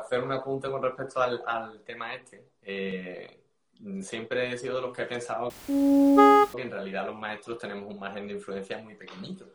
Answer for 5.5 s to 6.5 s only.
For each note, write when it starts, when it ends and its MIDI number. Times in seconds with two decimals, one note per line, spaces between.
5.69 6.40 61
6.17 6.43 68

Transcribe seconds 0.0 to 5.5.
hacer un apunte con respecto al, al tema este, eh, siempre he sido de los que he pensado